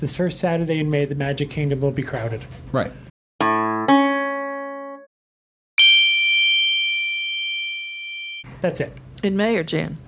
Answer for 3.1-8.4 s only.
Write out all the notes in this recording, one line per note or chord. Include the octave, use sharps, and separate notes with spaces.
A2
C#4
D7 G7